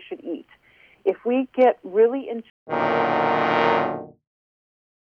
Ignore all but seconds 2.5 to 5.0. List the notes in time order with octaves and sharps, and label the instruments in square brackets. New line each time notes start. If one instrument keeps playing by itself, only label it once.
[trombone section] B1 F#2 A#2 D3 D#3